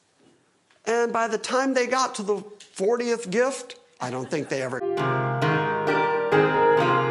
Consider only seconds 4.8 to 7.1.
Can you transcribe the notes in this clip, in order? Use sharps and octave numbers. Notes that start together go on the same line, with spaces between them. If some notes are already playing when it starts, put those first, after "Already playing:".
Already playing: F4 G4
C3 D#3 G#3
G#2 D#3 G#3 D#4
A#2 G3 D4 G4 A#4
D#3 G#3 C4 D#4 G#4
A#4
C3 F3 A#3 F4